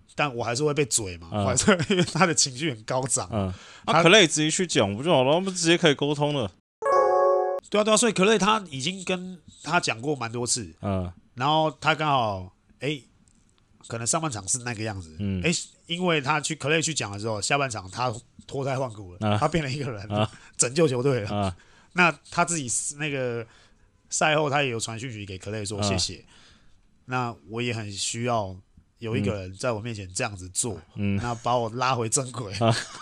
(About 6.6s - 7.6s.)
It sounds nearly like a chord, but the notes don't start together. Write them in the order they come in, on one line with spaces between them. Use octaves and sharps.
A4 C#5 C5 F#4 G#4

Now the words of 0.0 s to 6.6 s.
但我还是会被嘴嘛，反正、嗯、 因为他的情绪很高涨。嗯，他可以直接去讲不就好了？我们直接可以沟通了。